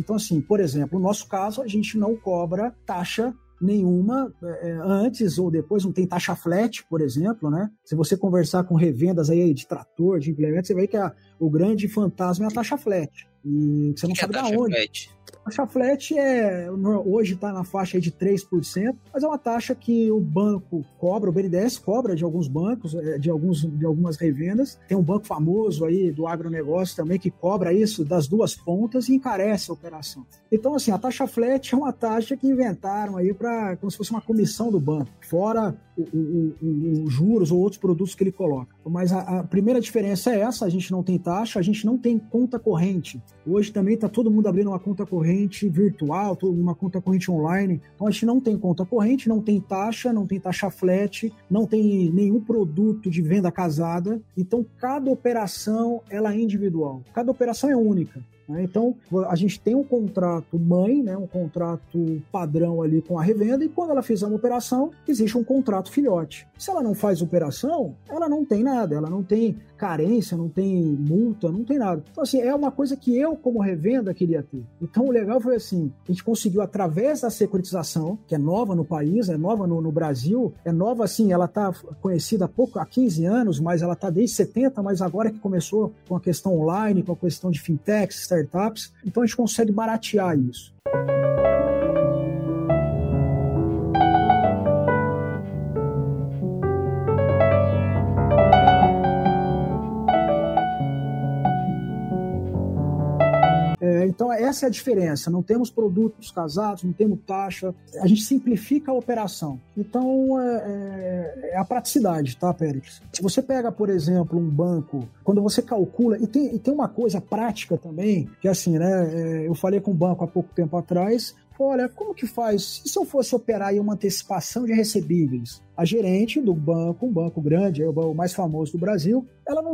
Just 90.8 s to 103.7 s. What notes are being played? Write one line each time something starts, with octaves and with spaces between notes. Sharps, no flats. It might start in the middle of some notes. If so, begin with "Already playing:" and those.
C#5
C#3 B4
C#5
C#3
D5
C#2 C#5
E5
D5
D4
C#5
E3 D5
C#5
D5
C#3
E3
E3
D2 E5
E1
C#3
E1
A2
E3
G5
A2 F#5
F#5
A3
F#5
G2 E5
D3 D5
A3 B4
A3
G3
D2
C#3 A4
C#3
C#3
F#3
F#1 G4
C#3
G1 A4
C#5
G1 C#5
E5
G1 D5
G1
C#2
C#2
D5
G3 E5
F#5
C#4
F#5
F#3 F#5
C#3 G5
F#3 G5
D2
A3
A3
F#5
E3 E5
D5
A3
E5
A3 F#5
C#3
A3
C#3
B1 F#5
B1
A3
F#3
F#1
F#1
D3
D3
D4 E5
E5
E2 F#5